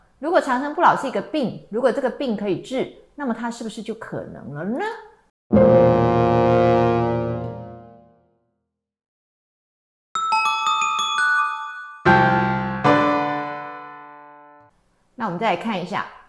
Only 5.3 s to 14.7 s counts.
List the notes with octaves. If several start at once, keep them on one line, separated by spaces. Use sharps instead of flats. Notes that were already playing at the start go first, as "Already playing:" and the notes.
E1 A#2 C5
E6
A5
D6
D#6
D#7
D6
F#6
C2 F3 G5
D3 B4 D5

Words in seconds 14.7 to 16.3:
那我们再来看一下，